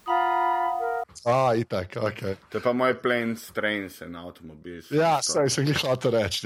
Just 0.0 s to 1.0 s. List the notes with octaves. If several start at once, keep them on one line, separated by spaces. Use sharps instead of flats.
F4 F5 F#5 A#5 B5 D#6
A#4